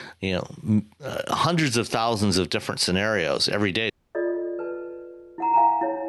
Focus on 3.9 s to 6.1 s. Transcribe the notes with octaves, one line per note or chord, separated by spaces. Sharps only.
F4 A4 D5 D#5
B4 A5
E4 F#5 A#5
F5 F#5 G#5 A#5
E4 C#5